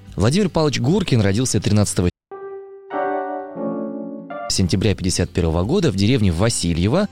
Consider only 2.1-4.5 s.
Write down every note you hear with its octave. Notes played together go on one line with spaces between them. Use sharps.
G4
D4 G4 C#5 E5 F#5 A#5
F3 A3 C#4 D4
D5 F5